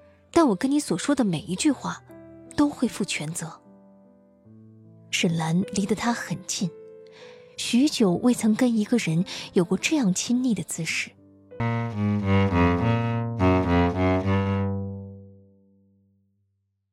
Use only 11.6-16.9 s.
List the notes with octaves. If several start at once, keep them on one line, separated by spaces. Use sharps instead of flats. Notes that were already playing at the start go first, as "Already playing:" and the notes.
Already playing: A#2
G#2
G2
F2
A#2
F#2
F2
F#2
G2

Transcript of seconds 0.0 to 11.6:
但我跟你所说的每一句话，都会负全责。沈兰离得他很近，许久未曾跟一个人有过这样亲昵的姿势。